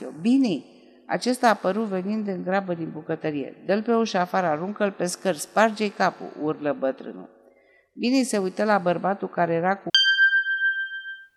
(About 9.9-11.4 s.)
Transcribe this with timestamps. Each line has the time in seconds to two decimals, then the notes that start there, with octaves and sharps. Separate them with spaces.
9.95 G6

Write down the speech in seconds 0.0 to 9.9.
eu. Bine! Acesta a apărut venind în grabă din bucătărie. Dă-l pe ușa afară, aruncă-l pe scări, sparge-i capul, urlă bătrânul. Bine se uită la bărbatul care era cu